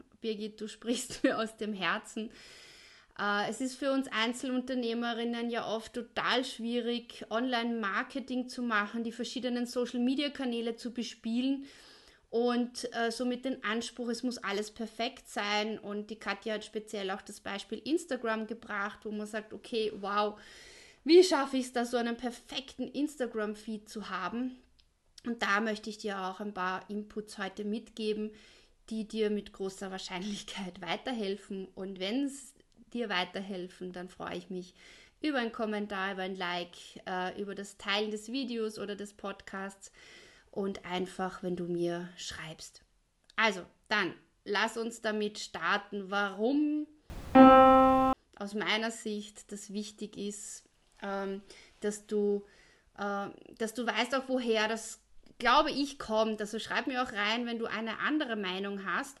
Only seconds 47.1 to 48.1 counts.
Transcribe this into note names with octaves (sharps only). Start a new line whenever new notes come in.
C4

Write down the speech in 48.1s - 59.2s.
aus meiner Sicht das wichtig ist, ähm, dass du, äh, dass du weißt auch, woher das glaube ich, kommt. Also schreib mir auch rein, wenn du eine andere Meinung hast.